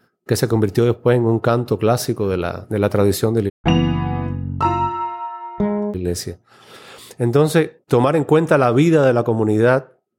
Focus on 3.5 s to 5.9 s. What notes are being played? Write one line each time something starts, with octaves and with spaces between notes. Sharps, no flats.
F#1 E3 B3 F7
F4 A#5 E6
G#3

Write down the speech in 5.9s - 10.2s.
iglesia. Entonces, tomar en cuenta la vida de la comunidad,